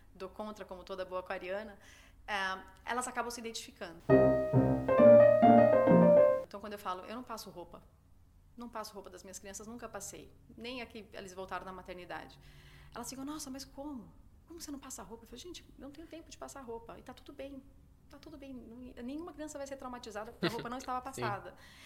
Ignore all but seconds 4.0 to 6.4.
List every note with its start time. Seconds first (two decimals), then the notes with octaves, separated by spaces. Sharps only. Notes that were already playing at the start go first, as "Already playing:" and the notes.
4.09 C2 C3 G3 C4 D#5
4.53 C2 C3 G3 C4
4.88 C5
4.98 A#2 A3 D4 D5
5.20 D#5
5.42 A#2 A3 D4 F5
5.58 D#5
5.73 C5
5.87 C3 F3 A#3 D#4 C5
6.02 D5
6.17 C5